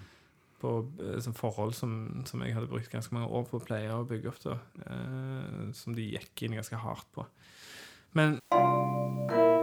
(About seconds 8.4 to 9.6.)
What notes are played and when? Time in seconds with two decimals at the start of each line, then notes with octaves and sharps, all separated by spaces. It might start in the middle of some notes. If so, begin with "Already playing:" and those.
8.52 C2 G2 F4 D5 F5 C6
9.30 A#2 E4 A#4